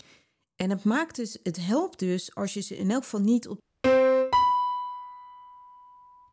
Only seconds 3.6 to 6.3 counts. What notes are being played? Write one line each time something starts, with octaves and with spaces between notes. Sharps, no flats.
C4
B5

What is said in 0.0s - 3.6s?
En het maakt dus, het helpt dus als je ze in elk geval niet op